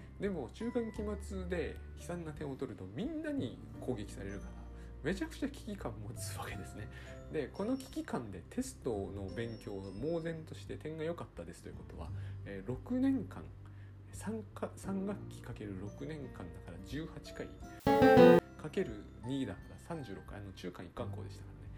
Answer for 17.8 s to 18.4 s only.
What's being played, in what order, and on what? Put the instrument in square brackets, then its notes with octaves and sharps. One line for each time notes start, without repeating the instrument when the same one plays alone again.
[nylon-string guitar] A3 C#4
C4
F3 B3